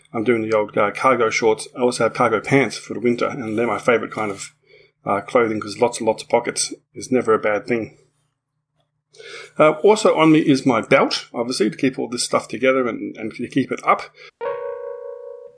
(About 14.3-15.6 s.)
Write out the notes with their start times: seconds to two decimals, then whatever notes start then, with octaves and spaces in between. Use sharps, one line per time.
14.41 A#4 B4 C#5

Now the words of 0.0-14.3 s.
I'm doing the old uh, cargo shorts. I also have cargo pants for the winter, and they're my favourite kind of uh, clothing because lots and lots of pockets is never a bad thing. Uh, also on me is my belt, obviously, to keep all this stuff together and, and to keep it up.